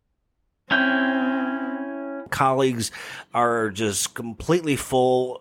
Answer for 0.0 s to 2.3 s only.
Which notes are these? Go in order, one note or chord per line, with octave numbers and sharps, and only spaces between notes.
C4 C#4 E4 G5